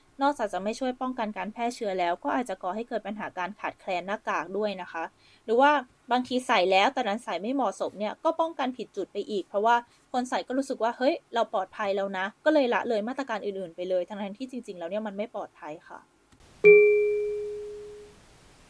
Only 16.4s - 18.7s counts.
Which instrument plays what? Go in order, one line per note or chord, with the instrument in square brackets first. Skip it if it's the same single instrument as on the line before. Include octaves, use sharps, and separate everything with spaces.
[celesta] G#4 D7